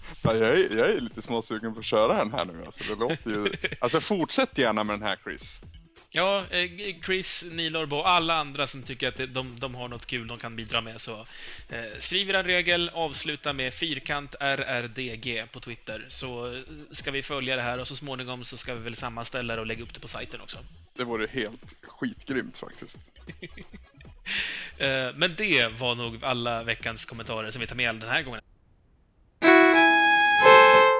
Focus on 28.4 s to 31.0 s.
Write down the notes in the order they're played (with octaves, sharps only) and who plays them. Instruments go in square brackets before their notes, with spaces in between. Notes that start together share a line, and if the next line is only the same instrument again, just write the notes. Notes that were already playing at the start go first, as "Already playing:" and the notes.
[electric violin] E4 F#4
G#5
[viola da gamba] A4 C5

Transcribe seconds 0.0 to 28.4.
Ja, jag, är, jag är lite småsugen på att köra den här nu alltså. Det låter ju... Alltså fortsätt gärna med den här Chris. Ja, eh, Chris, Nilorb och alla andra som tycker att de, de har något kul de kan bidra med, så eh, skriv er en regel, avsluta med fyrkant RRDG på Twitter, så eh, ska vi följa det här och så småningom så ska vi väl sammanställa det och lägga upp det på sajten också. Det vore helt skitgrymt faktiskt. Eh, men det var nog alla veckans kommentarer som vi tar med den här gången